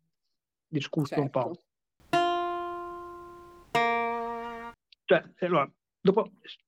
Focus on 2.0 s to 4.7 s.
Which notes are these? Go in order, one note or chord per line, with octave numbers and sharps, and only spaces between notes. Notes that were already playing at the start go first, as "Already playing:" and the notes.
F4
A#3